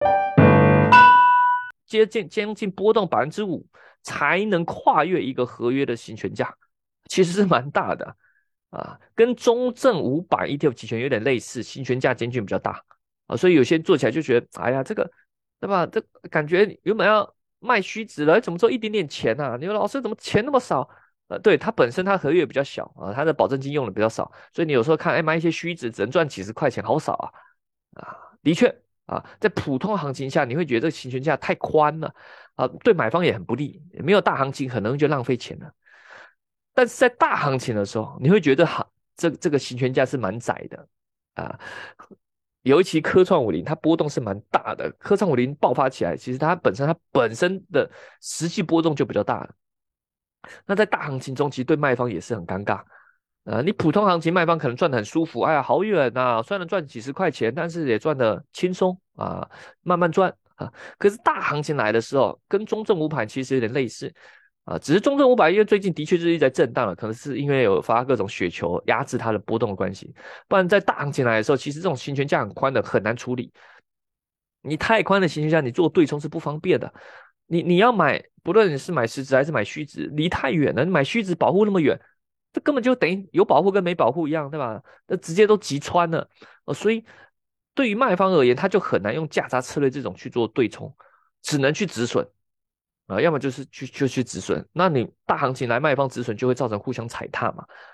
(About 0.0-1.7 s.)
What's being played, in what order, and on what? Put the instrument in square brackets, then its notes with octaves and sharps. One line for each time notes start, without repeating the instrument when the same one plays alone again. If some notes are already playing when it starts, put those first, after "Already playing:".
[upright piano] D5 G5
G1 A2
[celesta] B5 [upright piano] F#6 E7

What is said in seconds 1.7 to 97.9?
接近将近波动百分之五才能跨越一个合约的行权价，其实是蛮大的 啊，跟中证五百 ETF 期权有点类似，行权价间距比较大 啊，所以有些做起来就觉得，哎呀这个。对吧？这感觉原本要卖虚值了，怎么做一点点钱呢？你说老师怎么钱那么少？呃，对，它本身它合约比较小啊，它的保证金用的比较少，所以你有时候看，哎，卖一些虚值只能赚几十块钱，好少啊！啊，的确啊，在普通行情下，你会觉得这个行权价太宽了啊，对买方也很不利。没有大行情，很容易就浪费钱了。但是在大行情的时候，你会觉得行这这个行权价是蛮窄的啊。尤其科创五零，它波动是蛮大的。科创五零爆发起来，其实它本身它本身的实际波动就比较大。那在大行情中，其实对卖方也是很尴尬。呃，你普通行情卖方可能赚的很舒服，哎呀，好远呐，虽然赚几十块钱，但是也赚的轻松啊，慢慢赚啊。可是大行情来的时候，跟中证五百其实有点类似。啊，只是中证五百，因为最近的确是一直在震荡了，可能是因为有发各种雪球压制它的波动的关系。不然在大行情来的时候，其实这种行权价很宽的很难处理。你太宽的行权价，你做对冲是不方便的。你你要买，不论你是买实值还是买虚值，离太远了。你买虚值保护那么远，这根本就等于有保护跟没保护一样，对吧？那直接都击穿了。呃，所以对于卖方而言，他就很难用价差策略这种去做对冲，只能去止损。啊，要么就是去就去止损，那你大行情来卖方止损，就会造成互相踩踏嘛，